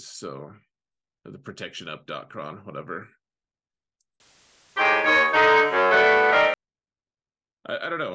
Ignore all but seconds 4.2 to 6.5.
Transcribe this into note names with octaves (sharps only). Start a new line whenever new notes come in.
A2 C3 G#3 D#4 G4
D#2 D#4 C#5
D3 D#4
F#2
G3 A3 B3 E4 F#4 A4
G3 A3 C4 D#4 A#4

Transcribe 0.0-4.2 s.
So the protection up Datacron, whatever.